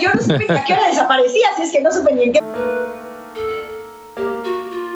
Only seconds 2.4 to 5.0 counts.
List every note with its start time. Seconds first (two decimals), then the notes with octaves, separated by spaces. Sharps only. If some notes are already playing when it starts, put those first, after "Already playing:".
Already playing: D#3 A3
2.54 A#3 B4
3.35 A4
4.17 A#3 G4
4.44 F#4
4.71 F4